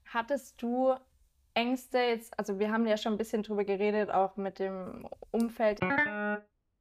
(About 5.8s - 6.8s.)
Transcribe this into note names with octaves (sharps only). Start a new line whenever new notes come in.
F#3
C#4
D4
G#3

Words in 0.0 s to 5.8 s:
Hattest du Ängste jetzt, also wir haben ja schon ein bisschen drüber geredet, auch mit dem Umfeld,